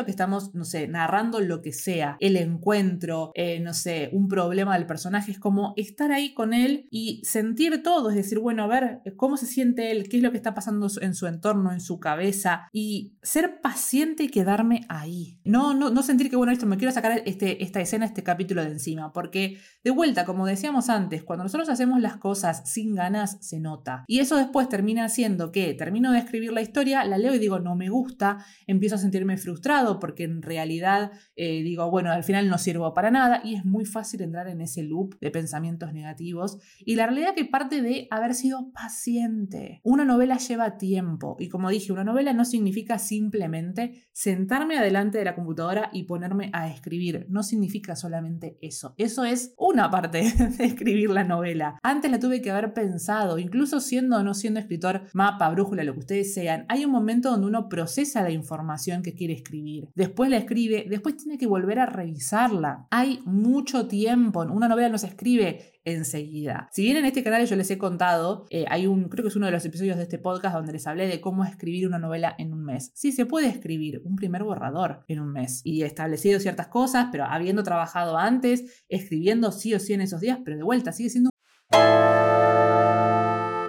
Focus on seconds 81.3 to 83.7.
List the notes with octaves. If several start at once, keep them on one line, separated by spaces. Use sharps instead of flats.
A2 F3 E4 A4 D5 F5 G#5 C6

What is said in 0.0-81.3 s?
que estamos, no sé, narrando lo que sea, el encuentro, eh, no sé, un problema del personaje, es como estar ahí con él y sentir todo, es decir, bueno, a ver cómo se siente él, qué es lo que está pasando en entorno, en su cabeza y ser paciente y quedarme ahí. No, no, no sentir que, bueno, esto me quiero sacar este, esta escena, este capítulo de encima, porque de vuelta, como decíamos antes, cuando nosotros hacemos las cosas sin ganas, se nota. Y eso después termina haciendo que termino de escribir la historia, la leo y digo, no me gusta, empiezo a sentirme frustrado porque en realidad eh, digo, bueno, al final no sirvo para nada y es muy fácil entrar en ese loop de pensamientos negativos. Y la realidad que parte de haber sido paciente. Una novela lleva tiempo y como dije, una novela no significa simplemente sentarme adelante de la computadora y ponerme a escribir. No significa solamente eso. Eso es una parte de escribir la novela. Antes la tuve que haber pensado, incluso siendo o no siendo escritor, mapa, brújula, lo que ustedes sean. Hay un momento donde uno procesa la información que quiere escribir. Después la escribe, después tiene que volver a revisarla. Hay mucho tiempo. Una novela no se escribe enseguida. Si bien en este canal yo les he contado, eh, hay un, creo que es uno de los episodios de este podcast donde les hablé de cómo escribir una novela en un mes. Sí, se puede escribir un primer borrador en un mes y establecido ciertas cosas, pero habiendo trabajado antes, escribiendo sí o sí en esos días, pero de vuelta sigue siendo